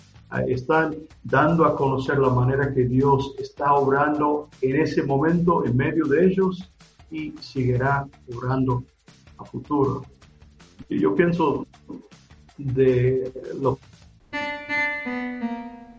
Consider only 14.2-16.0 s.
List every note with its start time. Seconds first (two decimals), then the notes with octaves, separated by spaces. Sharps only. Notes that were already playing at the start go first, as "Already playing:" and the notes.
14.33 D4
14.69 D4
15.05 B3
15.41 A#3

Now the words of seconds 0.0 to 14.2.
Ah, están dando a conocer la manera que Dios está obrando en ese momento en medio de ellos y seguirá obrando a futuro. Y yo pienso de lo